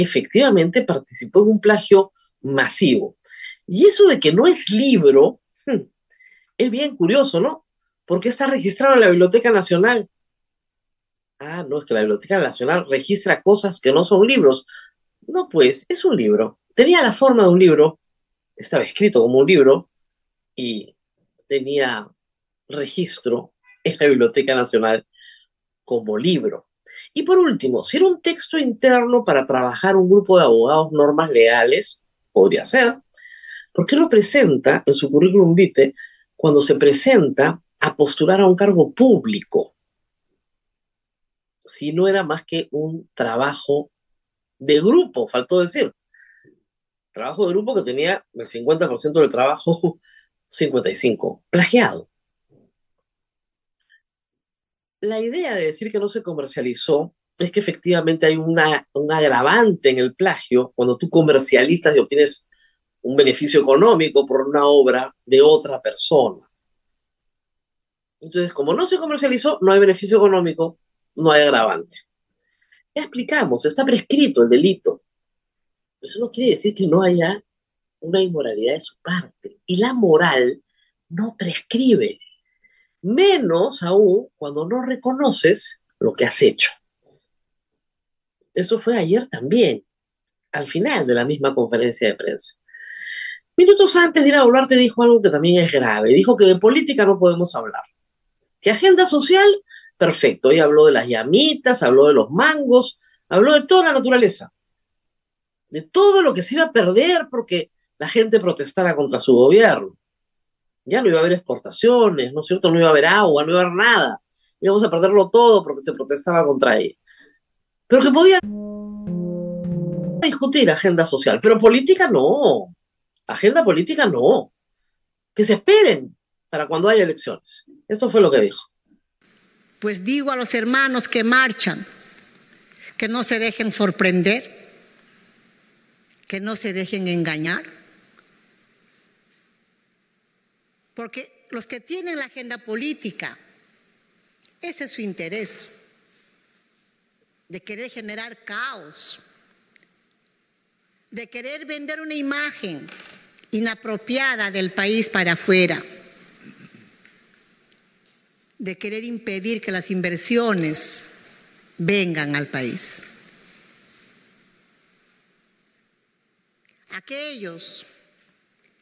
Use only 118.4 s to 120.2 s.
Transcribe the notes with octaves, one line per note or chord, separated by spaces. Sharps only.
G#3
F3
F3
D#3
F#3
F#3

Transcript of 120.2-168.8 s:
discutir agenda social, pero política no, agenda política no, que se esperen para cuando haya elecciones. Esto fue lo que dijo. Pues digo a los hermanos que marchan, que no se dejen sorprender, que no se dejen engañar, porque los que tienen la agenda política, ese es su interés, de querer generar caos, de querer vender una imagen inapropiada del país para afuera, de querer impedir que las inversiones vengan al país. Aquellos